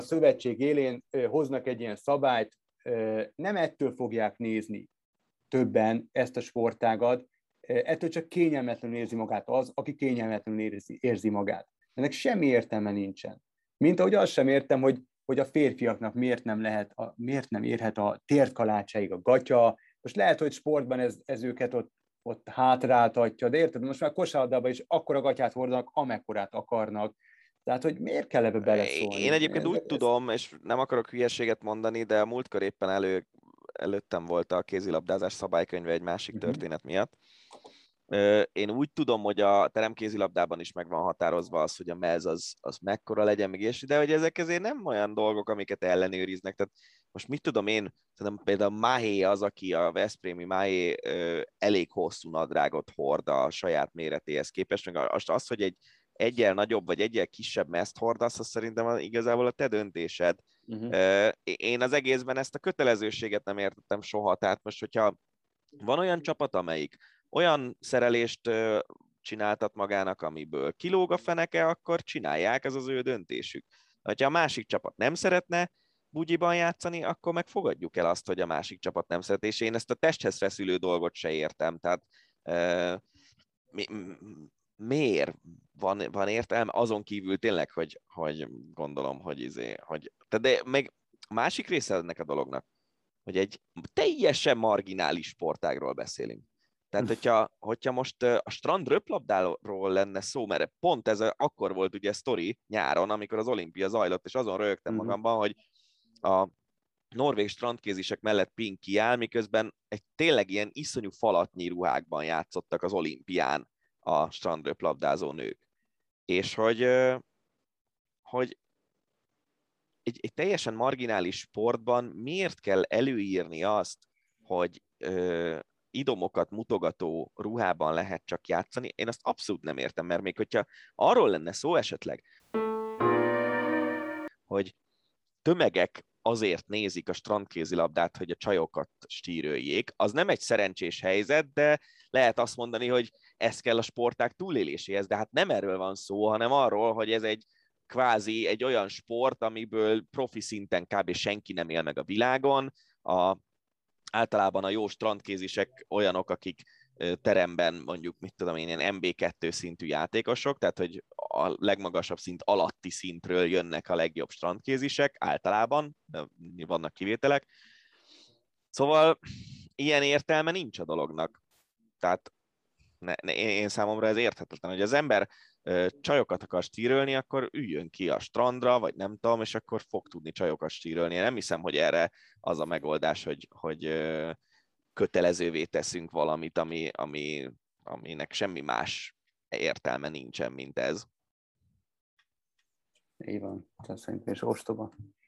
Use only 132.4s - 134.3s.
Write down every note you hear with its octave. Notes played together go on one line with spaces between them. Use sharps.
A3
A#2 B3 D#4 F4 G#4 D5 E6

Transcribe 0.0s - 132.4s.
a szövetség élén hoznak egy ilyen szabályt, nem ettől fogják nézni többen ezt a sportágat, ettől csak kényelmetlenül érzi magát az, aki kényelmetlenül érzi, érzi magát. Ennek semmi értelme nincsen. Mint ahogy azt sem értem, hogy, hogy a férfiaknak miért nem lehet, a, miért nem érhet a térkalácsáig a gatya. Most lehet, hogy sportban ez, ez őket ott, ott hátráltatja, de érted, most már kosárlabdában is akkora gatyát hordanak, amekkorát akarnak. Tehát, hogy miért kell ebbe beleszólni? Én egyébként úgy ez... tudom, és nem akarok hülyeséget mondani, de múltkor éppen elő, előttem volt a kézilabdázás szabálykönyve egy másik uh-huh. történet miatt, én úgy tudom, hogy a teremkézilabdában is meg van határozva az, hogy a mez az, az mekkora legyen, meg és de hogy ezek azért nem olyan dolgok, amiket ellenőriznek. Tehát most mit tudom én, szerintem például Mahé az, aki a Veszprémi Mahé elég hosszú nadrágot hord a saját méretéhez képest, meg az, az hogy egy egyel nagyobb vagy egyel kisebb mezt hordasz, az szerintem igazából a te döntésed. Uh-huh. Én az egészben ezt a kötelezőséget nem értettem soha, tehát most, hogyha van olyan csapat, amelyik olyan szerelést csináltat magának, amiből kilóg a feneke, akkor csinálják, ez az ő döntésük. Ha a másik csapat nem szeretne bugyiban játszani, akkor meg fogadjuk el azt, hogy a másik csapat nem szeret, és én ezt a testhez feszülő dolgot se értem. Tehát e, mi, miért van, van értelme? Azon kívül tényleg, hogy, hogy gondolom, hogy izé, hogy, de még a másik része ennek a dolognak, hogy egy teljesen marginális sportágról beszélünk. Tehát, hogyha, hogyha most a strand röplabdáról lenne szó, mert pont ez akkor volt ugye sztori nyáron, amikor az olimpia zajlott, és azon rögtem uh-huh. magamban, hogy a norvég strandkézisek mellett Pink kiáll, miközben egy tényleg ilyen iszonyú falatnyi ruhákban játszottak az olimpián a strandröplabdázó nők. És hogy, hogy egy, egy teljesen marginális sportban miért kell előírni azt, hogy idomokat mutogató ruhában lehet csak játszani, én azt abszolút nem értem, mert még hogyha arról lenne szó esetleg,